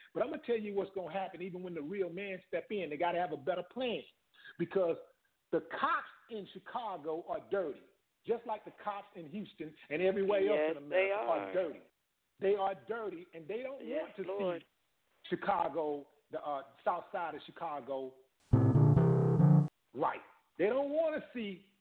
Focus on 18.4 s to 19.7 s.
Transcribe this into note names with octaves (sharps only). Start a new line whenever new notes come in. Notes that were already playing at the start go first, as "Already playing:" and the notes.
A2 C3
A#2 D3
C3 E3
D3 F3